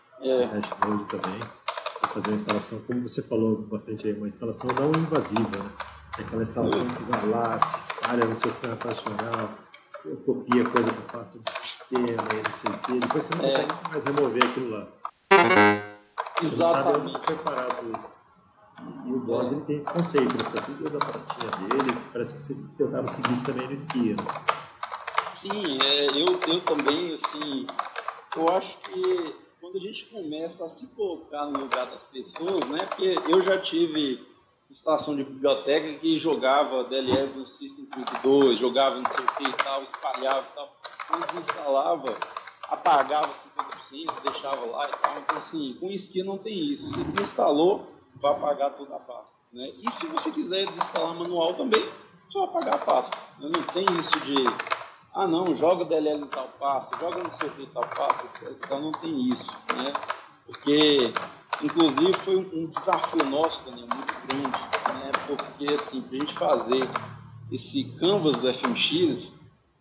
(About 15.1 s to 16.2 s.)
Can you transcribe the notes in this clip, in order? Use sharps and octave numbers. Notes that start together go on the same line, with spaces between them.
G3
F3
A#2
F#3
G#2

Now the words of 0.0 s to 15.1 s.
É. Hashmode também, fazer uma instalação, como você falou bastante aí, uma instalação não invasiva, né? É aquela instalação que vai lá, se espalha no seu sistema operacional, copia coisa que passa do sistema e não sei o quê, depois você não é. consegue mais remover aquilo lá.